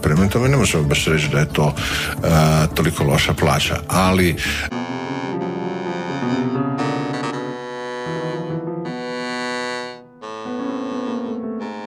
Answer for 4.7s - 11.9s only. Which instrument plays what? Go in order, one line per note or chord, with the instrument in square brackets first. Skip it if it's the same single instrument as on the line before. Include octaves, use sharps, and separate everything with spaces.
[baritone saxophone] F2 [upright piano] B2
[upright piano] C3
C#3
G3
F3
[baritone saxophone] F2 [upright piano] F#3
[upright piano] G3
F#3
F3
C#3
B2
C3
C#3
[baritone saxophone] A#2 [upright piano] D3
[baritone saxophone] B2
A#2
B2
[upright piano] E3
D#3
F3
E3
F3
[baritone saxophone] B2 [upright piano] B3
[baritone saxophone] A2
[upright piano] B3
C#4
C4
B3
A#3
A3
A3
[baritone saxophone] G#2 [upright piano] A3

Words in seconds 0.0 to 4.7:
Prema tome ne možemo baš reći da je to e, toliko loša plaća, ali e,